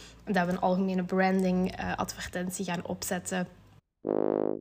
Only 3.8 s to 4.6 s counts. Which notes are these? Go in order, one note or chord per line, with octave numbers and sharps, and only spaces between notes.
G#1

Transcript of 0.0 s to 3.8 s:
dat we een algemene branding uh, advertentie gaan opzetten.